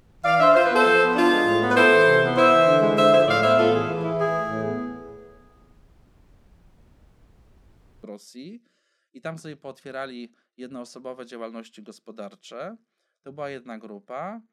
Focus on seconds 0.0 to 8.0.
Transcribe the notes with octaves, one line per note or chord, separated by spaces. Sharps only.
E3 D5 F5
D4 C5 E5
F4 C5
B4
B3 A4 C5
F3
B3
D4 F4
G#3
A2
B3
B4
E4 A4 C5
E3
C3
B3
E4 C5 E5
E3
D3
G#3
D3 C5 E5
F3 C5 E5
A2 D5 F5
B3 C5 E5
A2 F4 A4
E3 G#4
E3
E4
E3 G#4
A3
A2
B3